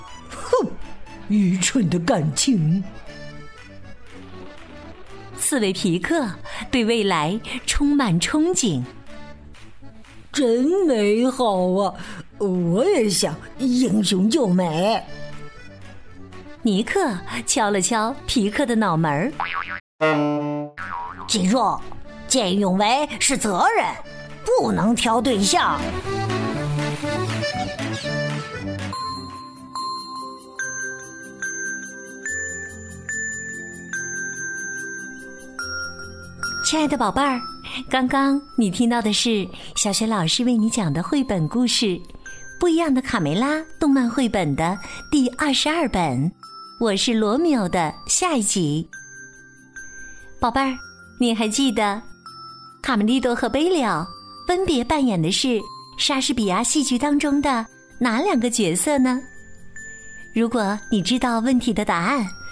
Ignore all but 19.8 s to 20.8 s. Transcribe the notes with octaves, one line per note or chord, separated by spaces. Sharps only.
D#3
D3
D3